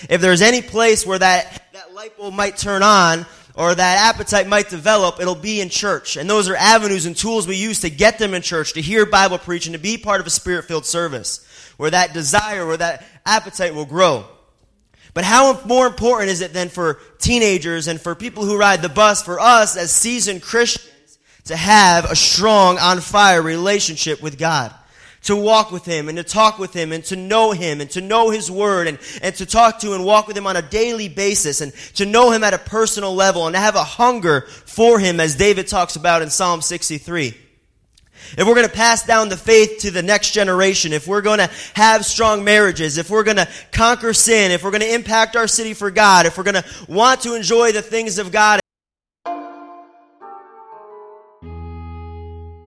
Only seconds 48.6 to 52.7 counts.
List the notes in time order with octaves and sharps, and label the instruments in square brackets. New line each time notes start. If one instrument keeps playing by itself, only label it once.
[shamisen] D4 F4
[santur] F#4 G4 A4 D5
G#3
B5
[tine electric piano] E2 [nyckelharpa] G#4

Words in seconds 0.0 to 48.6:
if there's any place where that, that light bulb might turn on or that appetite might develop, it'll be in church. And those are avenues and tools we use to get them in church, to hear Bible preaching, to be part of a spirit filled service where that desire, where that appetite will grow. But how more important is it then for teenagers and for people who ride the bus, for us as seasoned Christians, to have a strong, on fire relationship with God? To walk with Him and to talk with Him and to know Him and to know His Word and, and to talk to and walk with Him on a daily basis and to know Him at a personal level and to have a hunger for Him as David talks about in Psalm 63. If we're going to pass down the faith to the next generation, if we're going to have strong marriages, if we're going to conquer sin, if we're going to impact our city for God, if we're going to want to enjoy the things of God